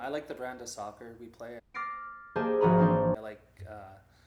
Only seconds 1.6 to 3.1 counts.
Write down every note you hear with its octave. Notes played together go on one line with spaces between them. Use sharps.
D6 F6 A6 A#6 C7 D7
A#3 G4 G#4 C5 D#5 A5
G#1 F3 F#4 D#5 A#5 B5
E3 C4 D4 D#4 C5